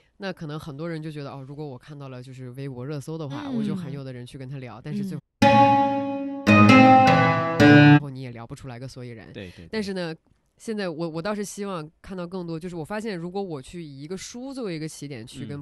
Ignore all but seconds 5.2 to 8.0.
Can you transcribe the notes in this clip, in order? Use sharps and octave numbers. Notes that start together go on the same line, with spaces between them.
C#4
G#2 D#5
C4
E3
D3